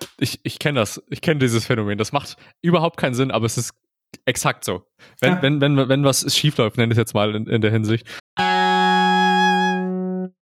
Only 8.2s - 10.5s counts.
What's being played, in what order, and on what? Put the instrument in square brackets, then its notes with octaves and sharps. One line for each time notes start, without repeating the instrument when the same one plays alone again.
[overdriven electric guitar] F#3 [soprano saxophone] G#5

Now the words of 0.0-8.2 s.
ich, ich kenne das, ich kenne dieses Phänomen. Das macht überhaupt keinen Sinn, aber es ist exakt so. Wenn, ja. wenn, wenn, wenn was schief läuft, nenne ich es jetzt mal in, in der Hinsicht,